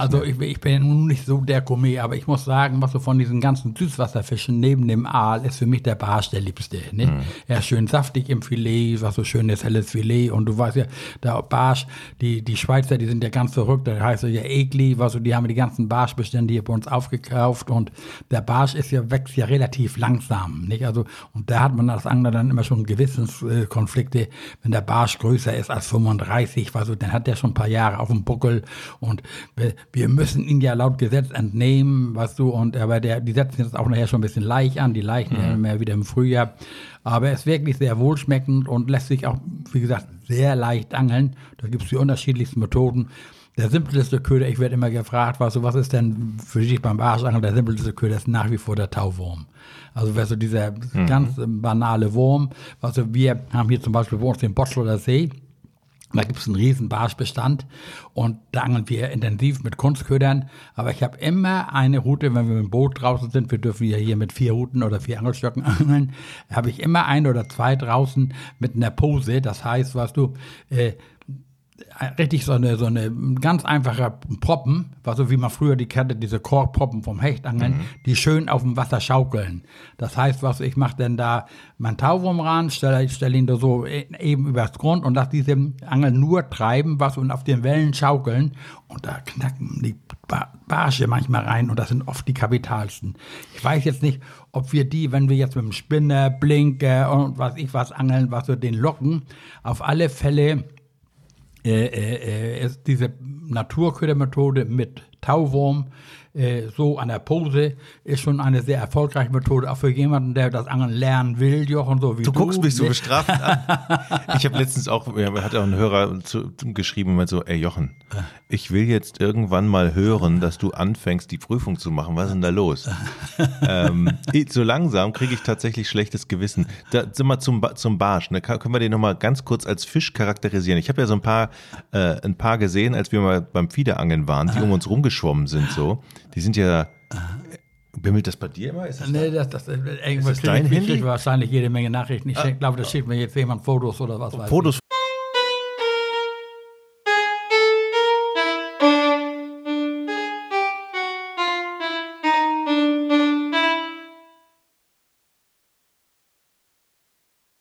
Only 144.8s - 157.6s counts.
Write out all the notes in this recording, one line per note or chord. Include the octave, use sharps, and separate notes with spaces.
C5
B4
A#4
G#4
A4
A#4
E4
D4
D4
G#4
G4
F#4
F4
E4
D#4
D4
D4
E4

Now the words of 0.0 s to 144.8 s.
also ne? ich, ich bin nun nicht so der Gourmet, aber ich muss sagen, was so von diesen ganzen Süßwasserfischen neben dem Aal ist für mich der Barsch der liebste. Ne? Mhm. Er ist schön saftig im Filet, was so schönes helles Filet und du weißt ja, der Barsch, die, die Schweizer, die sind ja ganz verrückt, da heißt er ja Egli, was so, die haben die ganzen Barschbestände hier bei uns aufgekauft und der Barsch ist ja, wächst ja relativ langsam, nicht? Also, und da hat man als Angler dann immer schon Gewissenskonflikte, wenn der Barsch größer ist als 35, was so, dann hat der schon ein paar Jahre auf dem Buckel und wir, wir müssen ihn ja laut Gesetz entnehmen, weißt du, und aber der, die setzen jetzt auch nachher schon ein bisschen Laich an, die Leichen ja immer wieder im Frühjahr. Aber er ist wirklich sehr wohlschmeckend und lässt sich auch, wie gesagt, sehr leicht angeln. Da gibt's die unterschiedlichsten Methoden. Der simpelste Köder, ich werde immer gefragt, was, weißt du, was ist denn für dich beim Barschangeln der simpelste Köder ist nach wie vor der Tauwurm. Also weißt du, dieser ganz ähm, banale Wurm, weißt du, wir haben hier zum Beispiel bei uns den Botschuler See, da gibt es einen riesen Barschbestand und da angeln wir intensiv mit Kunstködern. Aber ich habe immer eine Route, wenn wir mit dem Boot draußen sind, wir dürfen ja hier mit vier Routen oder vier Angelstöcken angeln, habe ich immer ein oder zwei draußen mit einer Pose. Das heißt, was du, äh, richtig so eine, so eine ganz einfache Proppen, was so wie man früher die kannte, diese Korkproppen vom Hechtangeln, die schön auf dem Wasser schaukeln. Das heißt, was ich mache denn da meinen Tauwurm ran, stelle stell ihn da so e- eben übers Grund und lasse diese Angel nur treiben, was und auf den Wellen schaukeln und da knacken die Ba- Barsche manchmal rein und das sind oft die kapitalsten. Ich weiß jetzt nicht, ob wir die, wenn wir jetzt mit dem Spinner, Blinker und was ich was angeln, was wir den locken, auf alle Fälle äh, äh, äh, diese Naturködermethode mit Tauwurm, äh, so an der Pose, ist schon eine sehr erfolgreiche Methode, auch für jemanden, der das Angeln lernen will, Jochen, so wie Du du. guckst mich so ne? bestraft an. Ich habe letztens auch, ja, hat auch ein Hörer zu, geschrieben, meint so, ey Jochen, ich will jetzt irgendwann mal hören, dass du anfängst, die Prüfung zu machen. Was ist denn da los? ähm, so langsam kriege ich tatsächlich schlechtes Gewissen. Da sind wir zum, zum Barsch. Ne? Können wir den nochmal ganz kurz als Fisch charakterisieren? Ich habe ja so ein paar, äh, ein paar gesehen, als wir mal beim Fiederangeln waren, die um uns rumgeschwommen sind so. Die sind ja, bimmelt das bei dir immer? Ist das Nee, das, das, äh, irgendwas das dein Handy? wahrscheinlich jede Menge Nachrichten. Ich denk- glaube, das schickt mir jetzt jemand Fotos oder was weiß Fotos ich.